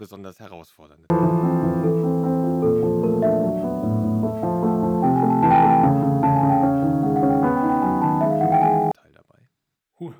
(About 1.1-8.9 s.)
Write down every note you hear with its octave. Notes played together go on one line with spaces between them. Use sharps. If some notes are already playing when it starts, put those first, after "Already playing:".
Already playing: E3 F3 A4
E3
C4
E3
E3 A4
C4
C4
F4
A#2 A4
F3
A3 A#4
D4 E5
F#3
B3
A2
A2
A3 E5
F3 F5
A3 F#5
F3
C3 G5
G#5
A3
A5
E3 A5
G5
G#5
A3
G5
C#3
C#3
C#3 A5
G#5
C#3
G5
C#4
D#3
G#3 F#5
F#5
C#4
G5
B3 G#5
G5
D#4
G5
F#3 G#5
D#3 A5
G#3 E5
F5
E3 F#5
G5
G#3 G#5